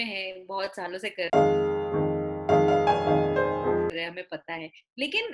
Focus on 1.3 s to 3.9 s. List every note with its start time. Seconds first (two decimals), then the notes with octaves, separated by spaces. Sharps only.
1.33 F2 D#3 G#3 F5
1.91 F2 D#3 G#3
2.49 F2 D#3 G#3 F5
2.68 F5
2.87 G#5
3.07 F2 D#3 G#3 F5
3.36 C5
3.64 F2 F3 G#3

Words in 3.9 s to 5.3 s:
रहे हैं हमें पता है। लेकिन